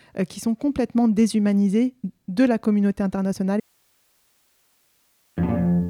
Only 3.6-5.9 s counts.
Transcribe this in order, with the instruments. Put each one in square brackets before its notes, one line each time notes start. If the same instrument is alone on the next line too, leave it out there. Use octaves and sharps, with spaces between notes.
[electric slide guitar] F2
B2
A#2
F2